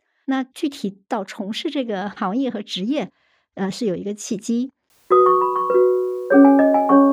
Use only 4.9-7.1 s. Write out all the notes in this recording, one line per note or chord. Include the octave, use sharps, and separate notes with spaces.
F#4 B4 D#6
C#6
B5
C#6
F#4 B4
C#4 G#4 C#5
G#5
D#5
G#5
C#4 G#4 C#5 C#6